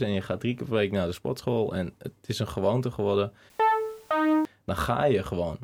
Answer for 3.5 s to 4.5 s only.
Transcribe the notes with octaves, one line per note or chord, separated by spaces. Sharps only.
A4
D#4